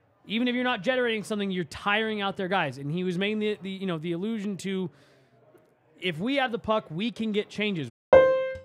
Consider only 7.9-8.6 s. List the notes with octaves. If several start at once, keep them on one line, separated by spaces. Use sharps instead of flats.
C5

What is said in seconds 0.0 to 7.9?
Even if you're not generating something, you're tiring out their guys. And he was making the, the you know the allusion to if we have the puck, we can get changes.